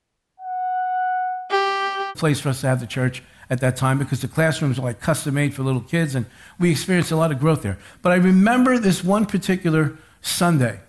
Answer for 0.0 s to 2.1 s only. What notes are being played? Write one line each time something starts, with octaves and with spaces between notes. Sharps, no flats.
F#5
G4